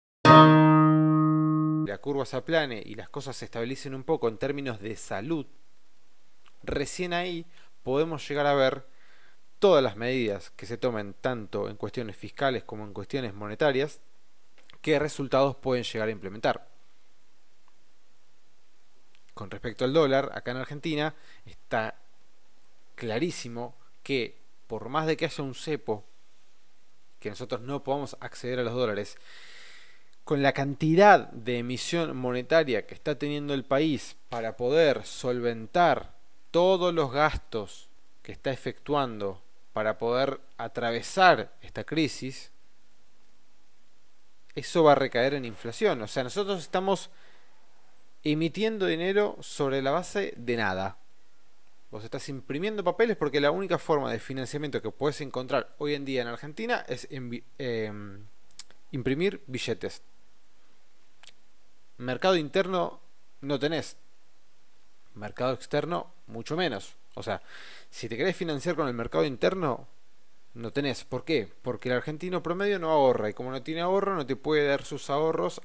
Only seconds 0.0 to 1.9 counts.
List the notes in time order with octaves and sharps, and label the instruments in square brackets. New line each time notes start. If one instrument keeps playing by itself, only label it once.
[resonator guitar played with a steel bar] D#3